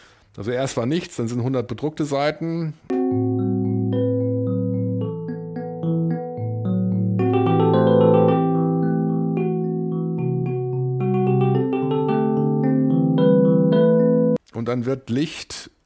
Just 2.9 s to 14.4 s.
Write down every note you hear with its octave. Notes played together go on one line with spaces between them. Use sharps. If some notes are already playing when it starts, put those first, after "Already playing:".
Already playing: C4 F#4
A2
G3
A2
C4 B4
A2
F#3
A2
E3 A4
B3
B3
E3
B3
A2
F#3
A2
C4 F#4
G4
E3 G4
A4
A3 C5
B4
E3 A4
G4
C4 G4
E3
A3
E3
A3 F#4
C4
E3
C3 F#4
B3 F#4
C3
G3 F#4
F#4
C3 G4
G4
C4 A4
G4
D3
A4
A3 G4
D3
C4
E3
G3 B4
E3
A3 B4
C4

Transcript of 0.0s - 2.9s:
also erst war nichts, dann sind 100 bedruckte Seiten